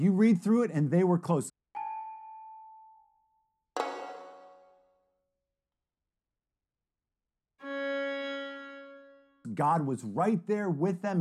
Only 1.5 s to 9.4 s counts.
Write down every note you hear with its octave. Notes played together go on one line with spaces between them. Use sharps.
G#5 A5
F#3 C#4
C#4 C#5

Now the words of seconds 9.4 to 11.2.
God was right there with them.